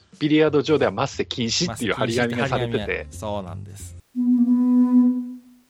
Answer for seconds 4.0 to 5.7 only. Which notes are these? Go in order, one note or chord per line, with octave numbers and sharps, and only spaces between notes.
B3
B3
A#3
B3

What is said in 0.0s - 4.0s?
ビリヤード場ではマッセ禁止っていう張り紙がされてて、そうなんです。